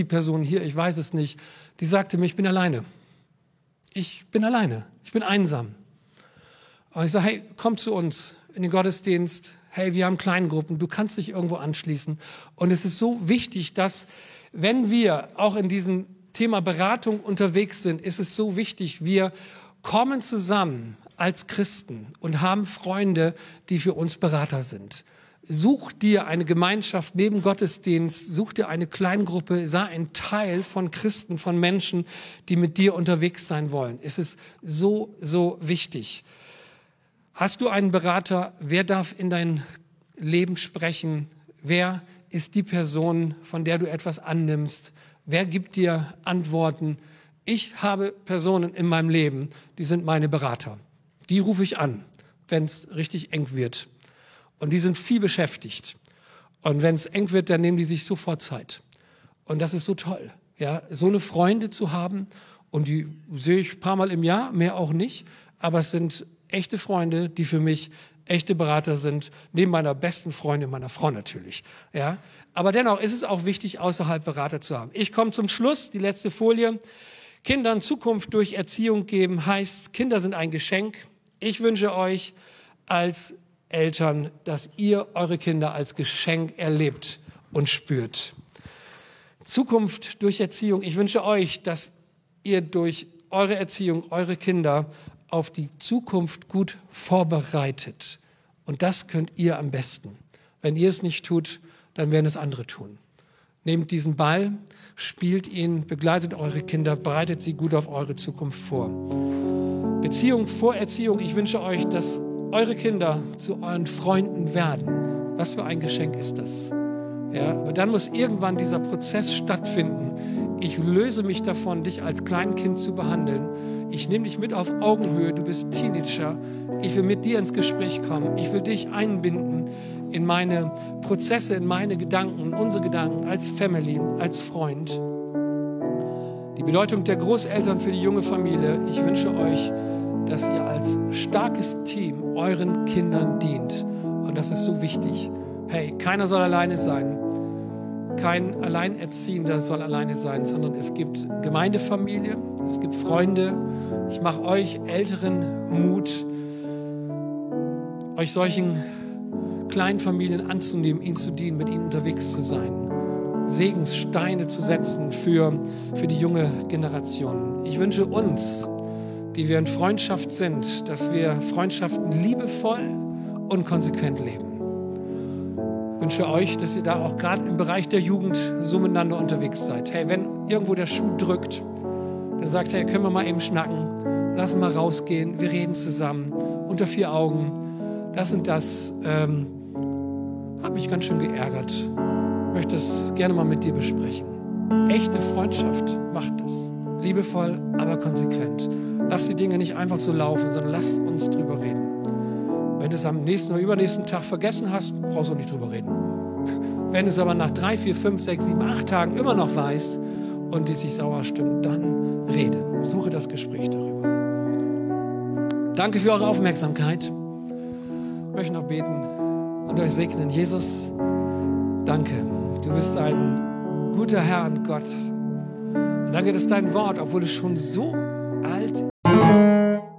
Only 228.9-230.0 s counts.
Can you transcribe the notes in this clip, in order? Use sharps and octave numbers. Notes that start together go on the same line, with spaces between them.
F3
A3
E3
G#3